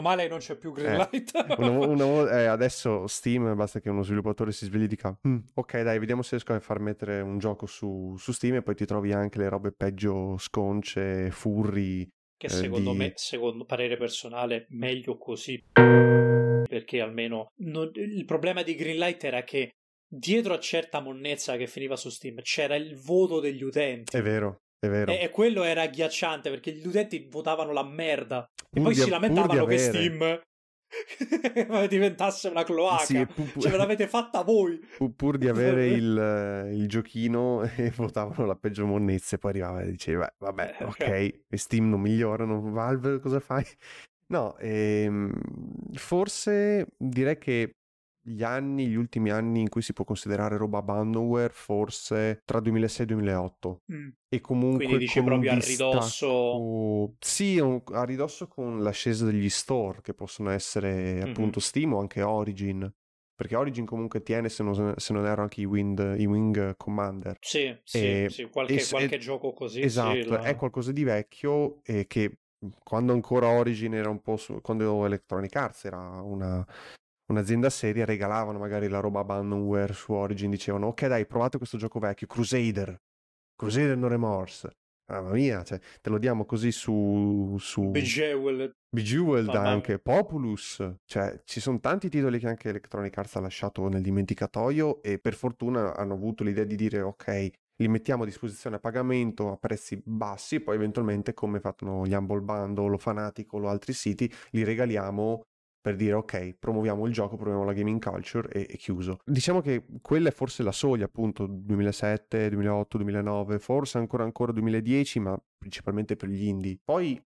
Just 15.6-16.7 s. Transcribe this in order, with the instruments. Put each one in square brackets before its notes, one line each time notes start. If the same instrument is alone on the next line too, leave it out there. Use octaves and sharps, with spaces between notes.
[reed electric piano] B2 A#4 G6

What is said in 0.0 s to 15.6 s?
male non c'è più Greenlight. Eh, una, una, eh, adesso Steam, basta che uno sviluppatore si svegli e dica mm, ok dai, vediamo se riesco a far mettere un gioco su, su Steam e poi ti trovi anche le robe peggio sconce, furri, che secondo di... me, secondo parere personale, meglio così